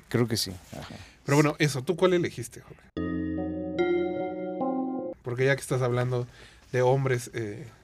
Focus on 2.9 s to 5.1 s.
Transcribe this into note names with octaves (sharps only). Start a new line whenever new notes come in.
F2 D#4
F#3
F#3 F4
F#3
C4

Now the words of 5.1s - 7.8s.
Porque ya que estás hablando de hombres eh,